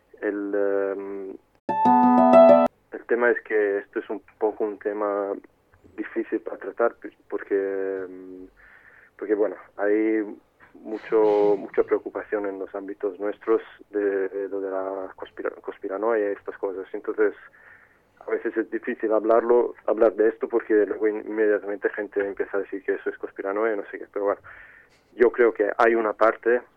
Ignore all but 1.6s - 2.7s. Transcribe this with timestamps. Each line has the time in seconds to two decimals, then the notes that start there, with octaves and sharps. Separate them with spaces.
1.69 A5
1.85 B3
2.03 B3
2.18 E5
2.33 E5
2.49 D5